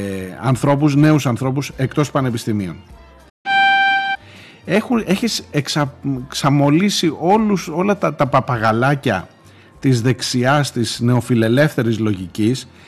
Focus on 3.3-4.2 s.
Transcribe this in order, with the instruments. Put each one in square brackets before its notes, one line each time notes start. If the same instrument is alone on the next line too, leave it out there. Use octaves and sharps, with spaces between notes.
[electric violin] G5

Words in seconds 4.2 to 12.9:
Έχουν, έχεις εξα, εξαμολύσει όλους, όλα τα, τα παπαγαλάκια της δεξιάς, της νεοφιλελεύθερης λογικής